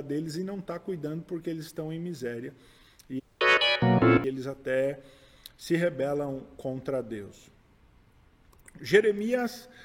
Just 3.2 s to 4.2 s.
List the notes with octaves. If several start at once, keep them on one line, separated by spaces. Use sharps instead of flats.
F#4 A4 B4 C#5 D#5
D5 G#5 B5
B2 F#3 A#3
A#2 C4 C#4 E4 F4 A4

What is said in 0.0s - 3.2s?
deles e não está cuidando porque eles estão em miséria e